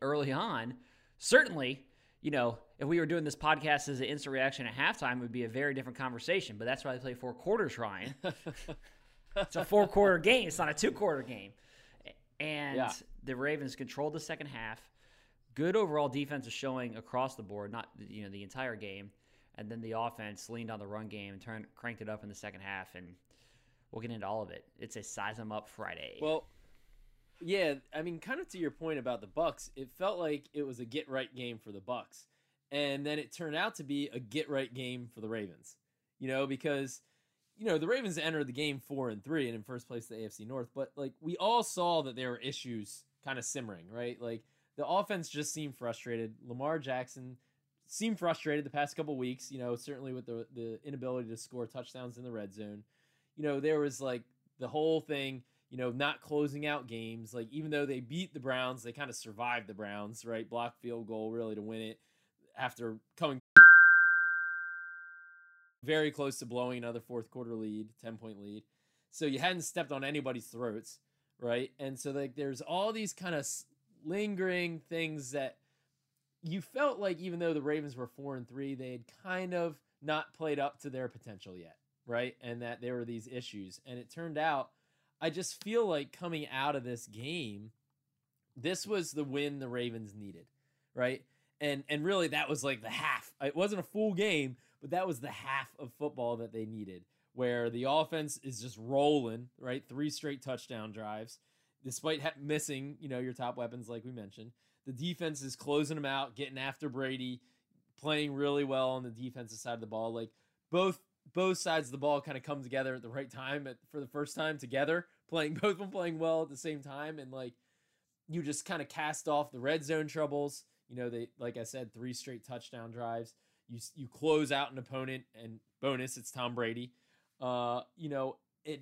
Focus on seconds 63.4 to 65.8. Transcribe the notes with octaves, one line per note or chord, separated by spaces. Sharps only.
F6 G6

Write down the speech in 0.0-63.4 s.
early on, certainly you know, if we were doing this podcast as an instant reaction at halftime, it would be a very different conversation. But that's why they play four quarters, Ryan. it's a four quarter game. It's not a two quarter game. And yeah. the Ravens controlled the second half. Good overall defense is showing across the board, not you know the entire game. And then the offense leaned on the run game and turned cranked it up in the second half. And we'll get into all of it. It's a size them up Friday. Well, yeah, I mean, kind of to your point about the Bucks, it felt like it was a get right game for the Bucks, and then it turned out to be a get right game for the Ravens. You know, because you know the Ravens entered the game four and three and in first place the AFC North, but like we all saw that there were issues kind of simmering, right? Like the offense just seemed frustrated. Lamar Jackson seemed frustrated the past couple weeks. You know, certainly with the the inability to score touchdowns in the red zone. You know, there was like the whole thing you know, not closing out games. Like even though they beat the Browns, they kind of survived the Browns, right? Block field goal really to win it after coming